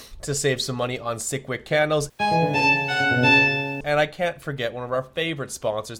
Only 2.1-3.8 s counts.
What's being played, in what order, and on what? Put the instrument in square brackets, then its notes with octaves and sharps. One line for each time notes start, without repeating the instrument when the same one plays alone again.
[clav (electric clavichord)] G#3 [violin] G#5
[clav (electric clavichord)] E3
D3
[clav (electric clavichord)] C#3 [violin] A5
[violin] F#5
[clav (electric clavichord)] C#3
B2
[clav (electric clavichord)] C#3 [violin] A5